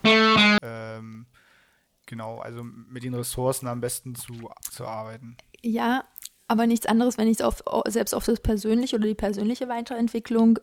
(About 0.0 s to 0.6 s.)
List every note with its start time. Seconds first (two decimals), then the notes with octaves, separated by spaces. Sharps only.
0.05 A3
0.37 G#3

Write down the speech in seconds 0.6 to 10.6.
Ähm, genau, also mit den Ressourcen am besten zu, zu arbeiten. Ja, aber nichts anderes, wenn ich es auf, selbst auf das Persönliche oder die persönliche Weiterentwicklung